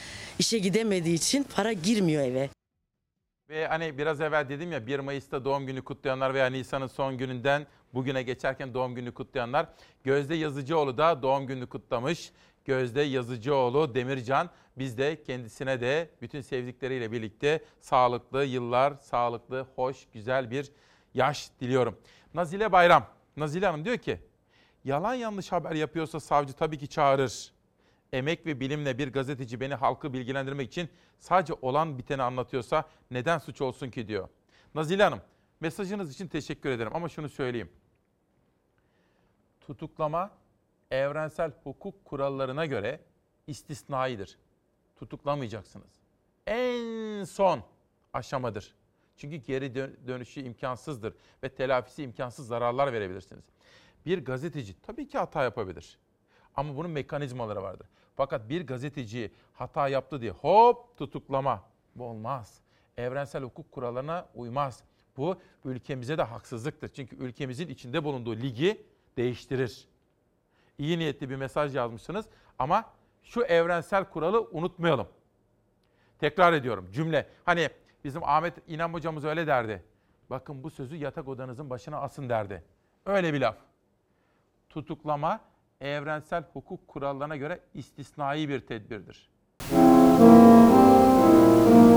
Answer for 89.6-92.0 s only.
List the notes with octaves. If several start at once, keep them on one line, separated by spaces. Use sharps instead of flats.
C#3 F3 C4 E4
G#2 E3 A#3 C#4 E4
G2 G3 C4
A#2 G#3 E4
G#2 F3 A#3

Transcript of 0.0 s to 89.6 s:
İşe gidemediği için para girmiyor eve. Ve hani biraz evvel dedim ya 1 Mayıs'ta doğum günü kutlayanlar veya Nisan'ın son gününden bugüne geçerken doğum günü kutlayanlar. Gözde Yazıcıoğlu da doğum gününü kutlamış. Gözde Yazıcıoğlu Demircan biz de kendisine de bütün sevdikleriyle birlikte sağlıklı yıllar, sağlıklı, hoş, güzel bir yaş diliyorum. Nazile Bayram, Nazile Hanım diyor ki yalan yanlış haber yapıyorsa savcı tabii ki çağırır. Emek ve bilimle bir gazeteci beni halkı bilgilendirmek için sadece olan biteni anlatıyorsa neden suç olsun ki diyor. Nazile Hanım, mesajınız için teşekkür ederim ama şunu söyleyeyim. Tutuklama evrensel hukuk kurallarına göre istisnaidir. Tutuklamayacaksınız. En son aşamadır. Çünkü geri dönüşü imkansızdır ve telafisi imkansız zararlar verebilirsiniz. Bir gazeteci tabii ki hata yapabilir. Ama bunun mekanizmaları vardır. Fakat bir gazeteci hata yaptı diye hop tutuklama. Bu olmaz. Evrensel hukuk kurallarına uymaz. Bu ülkemize de haksızlıktır. Çünkü ülkemizin içinde bulunduğu ligi değiştirir. İyi niyetli bir mesaj yazmışsınız ama şu evrensel kuralı unutmayalım. Tekrar ediyorum cümle. Hani bizim Ahmet İnan hocamız öyle derdi. Bakın bu sözü yatak odanızın başına asın derdi. Öyle bir laf. Tutuklama evrensel hukuk kurallarına göre istisnai bir tedbirdir.